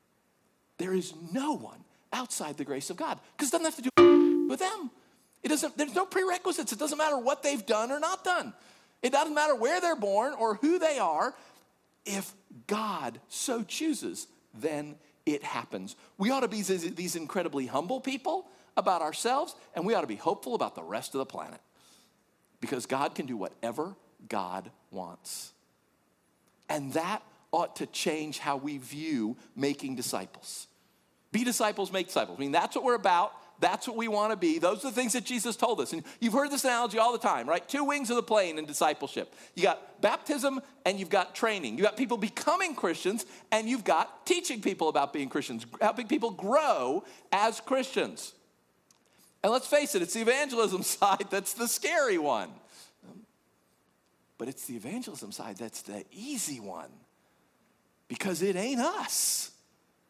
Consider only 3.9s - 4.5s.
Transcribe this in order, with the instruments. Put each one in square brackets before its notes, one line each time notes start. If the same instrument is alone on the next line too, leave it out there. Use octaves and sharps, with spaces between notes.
[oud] D4 [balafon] F4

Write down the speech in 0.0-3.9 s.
There is no one outside the grace of God because it doesn't have to do